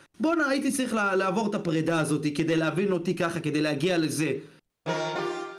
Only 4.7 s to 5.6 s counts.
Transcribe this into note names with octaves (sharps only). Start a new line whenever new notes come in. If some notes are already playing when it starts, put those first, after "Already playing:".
D#3 F3 A#4
F4 G4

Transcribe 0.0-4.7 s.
בואנה הייתי צריך לעבור את הפרידה הזאת כדי להבין אותי ככה, כדי להגיע לזה.